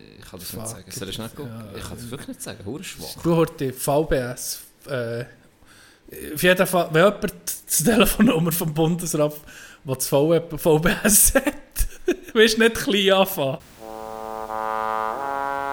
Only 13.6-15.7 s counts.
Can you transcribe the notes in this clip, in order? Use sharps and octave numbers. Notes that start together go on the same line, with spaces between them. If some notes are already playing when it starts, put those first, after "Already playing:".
A2
A2
C#3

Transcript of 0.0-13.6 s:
Ich kann das nicht sagen. Soll ich nicht gucken? Ich kann das wirklich nicht sagen. Hure schwach. du hörst die VBS. Äh, auf jeden Fall, wenn jemand die Telefonnummer vom Bundesrat, der das VBS hat, willst du nicht klein anfangen.